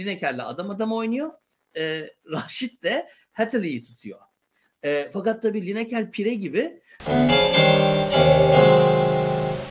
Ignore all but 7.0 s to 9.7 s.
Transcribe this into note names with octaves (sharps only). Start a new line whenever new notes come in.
D2 B3
C#3 F3 D5 F5 G#5 A5
D#3 G3 D4 C5 C#5 D6
D#2 C3 C#4 D5 A#5
C3 D#3 F#3 G#3 C4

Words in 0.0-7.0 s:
Lineker'le adam adam oynuyor. Ee, Raşit de Hathaway'i tutuyor. Ee, fakat tabii Lineker pire gibi